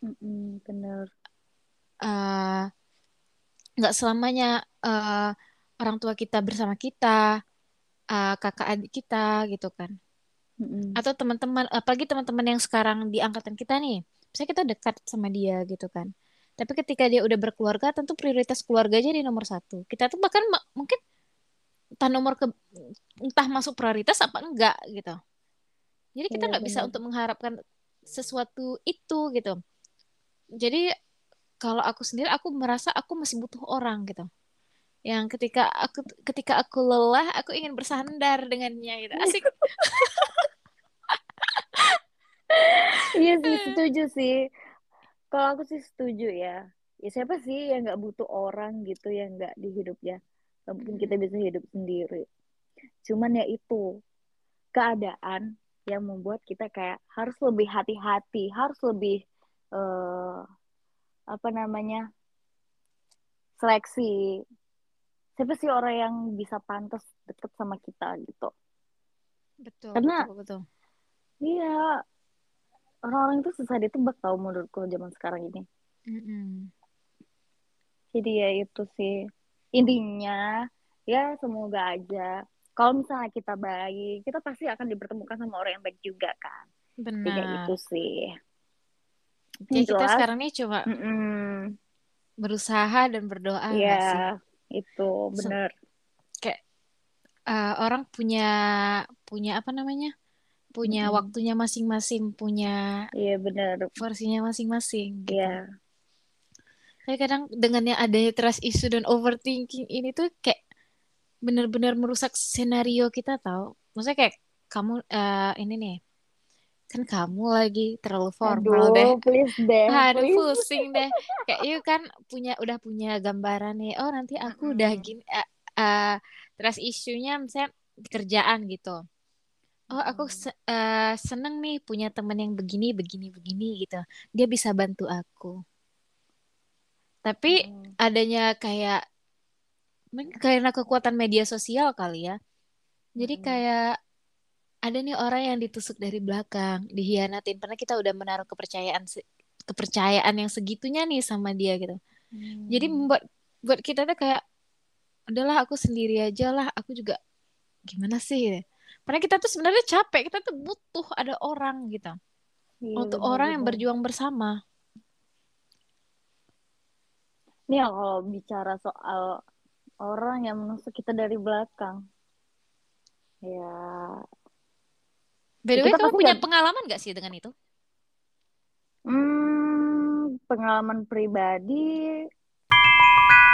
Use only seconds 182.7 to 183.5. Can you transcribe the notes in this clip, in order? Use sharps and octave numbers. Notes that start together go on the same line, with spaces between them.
B5 D6 G#6 C7 D7 G7
C7 E7
B5 D#7
D6
F#6 G#6 B6 D#7